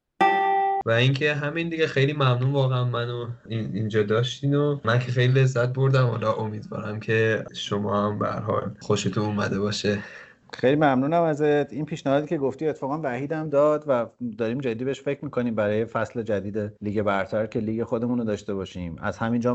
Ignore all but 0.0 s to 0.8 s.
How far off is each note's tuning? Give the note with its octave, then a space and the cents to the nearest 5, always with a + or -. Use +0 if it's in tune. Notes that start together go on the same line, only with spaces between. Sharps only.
G4 +0 A5 +0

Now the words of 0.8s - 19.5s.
و اینکه همین دیگه خیلی ممنون واقعا منو اینجا داشتین و من که خیلی لذت بردم. حالا امیدوارم که شما هم به حال خوشتون اومده باشه. خیلی ممنونم ازت. این پیشنهادی که گفتی اتفاقا وحیدم داد و داریم جدی بهش فکر می‌کنیم برای فصل جدید لیگ برتر که لیگ خودمون رو داشته باشیم. از همینجا